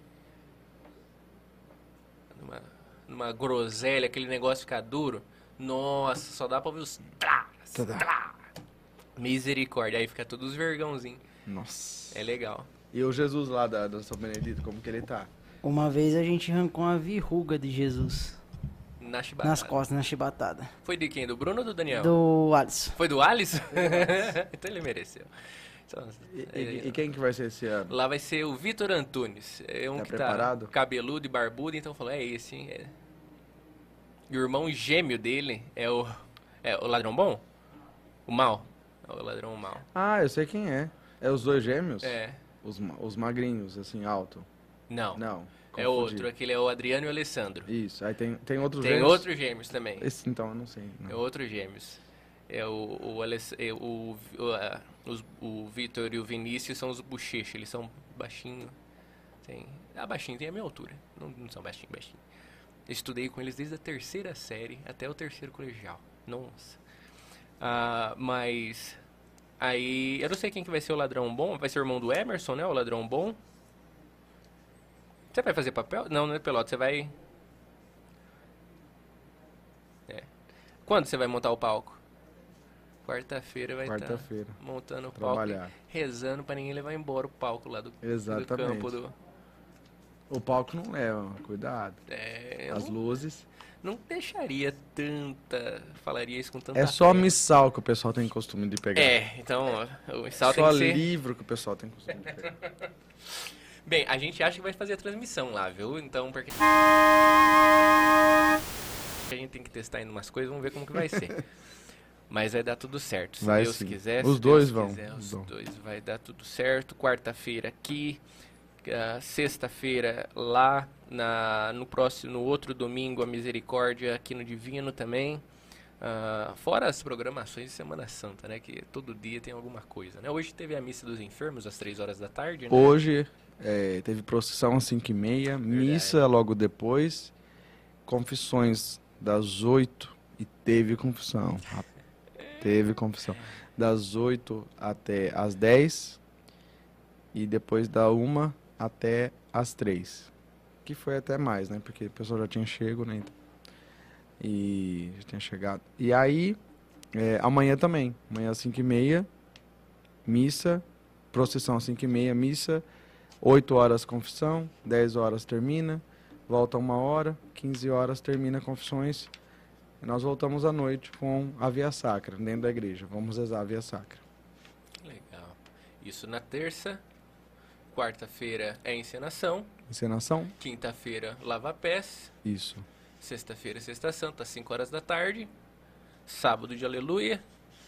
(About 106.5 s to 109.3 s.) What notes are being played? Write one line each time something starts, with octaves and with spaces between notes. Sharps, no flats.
D#4 D#5 G#5 C6